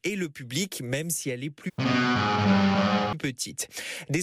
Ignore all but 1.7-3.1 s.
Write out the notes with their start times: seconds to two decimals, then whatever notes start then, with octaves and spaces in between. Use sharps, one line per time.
1.80 C3
1.85 B2
2.16 G#2
2.38 G#2
2.46 G2
2.75 G#2